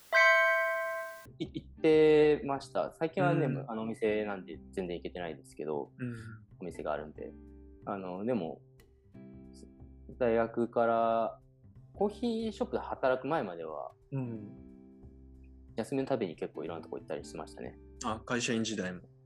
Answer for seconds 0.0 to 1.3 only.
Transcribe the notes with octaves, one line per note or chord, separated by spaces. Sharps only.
E5 C6 G6 B6 C#7